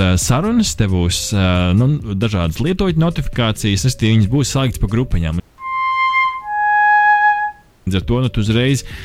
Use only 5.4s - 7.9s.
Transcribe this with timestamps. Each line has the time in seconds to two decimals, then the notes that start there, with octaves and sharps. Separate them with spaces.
5.61 C6
6.44 G#5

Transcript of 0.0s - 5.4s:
sarunas, te būs nu, dažādas lietotāju notifikācijas, es tie viņas būs saliktas pa grupiņām.